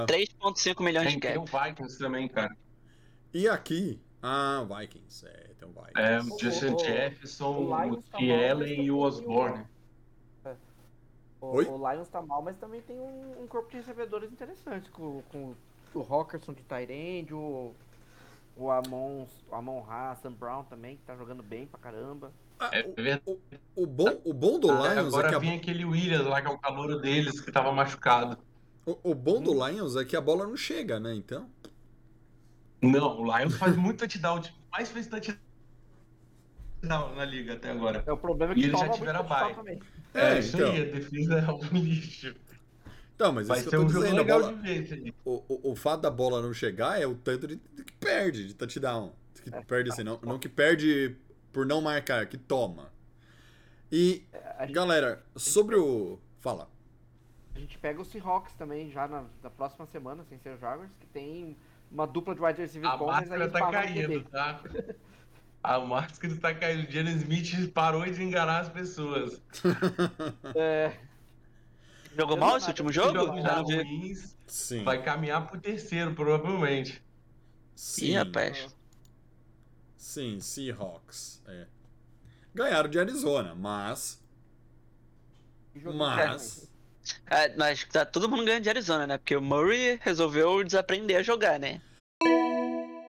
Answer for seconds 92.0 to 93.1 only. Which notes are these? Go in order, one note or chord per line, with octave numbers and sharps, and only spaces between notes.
B3 E4